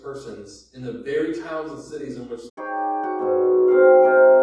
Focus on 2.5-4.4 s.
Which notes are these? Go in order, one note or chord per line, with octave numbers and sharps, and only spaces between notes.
D#4 G4 G#4 C#5
F#4
G#2 B2 C#5
C4 G#4 A#4 F5
C3 A#4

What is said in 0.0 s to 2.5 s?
persons in the very towns and cities in which